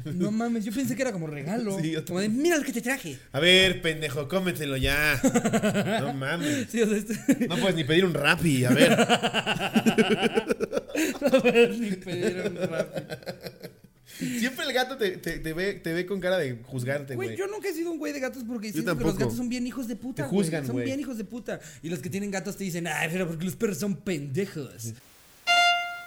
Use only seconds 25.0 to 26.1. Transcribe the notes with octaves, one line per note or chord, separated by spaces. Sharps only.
F5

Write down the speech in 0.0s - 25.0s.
No mames, yo pensé que era como regalo. Sí, yo como de, mira lo que te traje. A ver, pendejo, cómetelo ya. No mames. Sí, o sea, este- No puedes ni pedir un rapi, a ver. no puedes ni pedir un Rappi. Siempre el gato te, te- te ve, te ve con cara de juzgarte, Güey, yo nunca he sido un güey de gatos porque siento que los gatos son bien hijos de puta. Te güey. juzgan, Son güey. bien hijos de puta. Y los que tienen gatos te dicen, ay, pero porque los perros son pendejos.